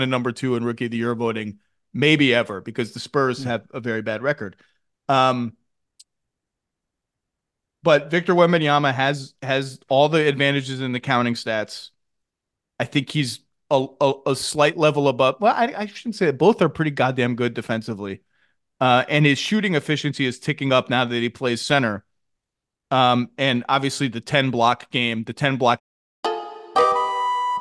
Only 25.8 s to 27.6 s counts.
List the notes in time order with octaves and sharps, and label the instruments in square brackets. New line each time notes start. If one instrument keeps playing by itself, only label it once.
[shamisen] F4 G#4 A4
[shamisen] G4 B4 G5 [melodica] D#5 D6
[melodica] B5